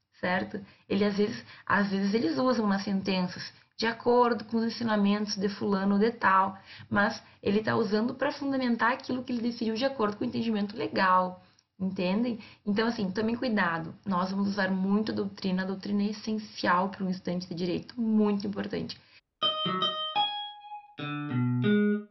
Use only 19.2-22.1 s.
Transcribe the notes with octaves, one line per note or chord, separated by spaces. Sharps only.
D#5
F#3
D#5
G#5
D3
B2
G#3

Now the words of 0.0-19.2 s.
certo? Ele às vezes, às vezes eles usam nas sentenças de acordo com os ensinamentos de fulano de tal, mas ele está usando para fundamentar aquilo que ele decidiu de acordo com o entendimento legal, Entendem? Então, assim, tomem cuidado. Nós vamos usar muito doutrina. A doutrina é essencial para um estudante de direito, muito importante.